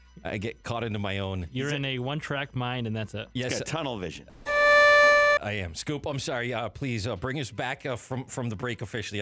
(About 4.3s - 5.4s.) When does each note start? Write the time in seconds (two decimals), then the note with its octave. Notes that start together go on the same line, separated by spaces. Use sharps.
4.52 D5